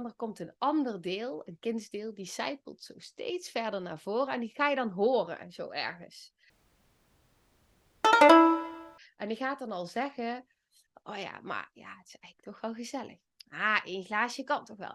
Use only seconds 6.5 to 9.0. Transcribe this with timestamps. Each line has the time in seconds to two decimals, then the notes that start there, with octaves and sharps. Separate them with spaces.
8.04 A4
8.13 A#4
8.21 D4
8.29 E4